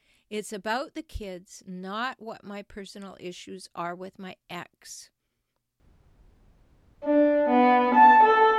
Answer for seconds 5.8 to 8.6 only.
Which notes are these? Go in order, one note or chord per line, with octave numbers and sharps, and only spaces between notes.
D4
B3
A5
A4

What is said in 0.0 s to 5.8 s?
It's about the kids, not what my personal issues are with my ex.